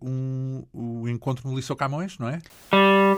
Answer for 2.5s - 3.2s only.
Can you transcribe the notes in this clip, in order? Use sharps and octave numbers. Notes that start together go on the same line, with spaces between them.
G3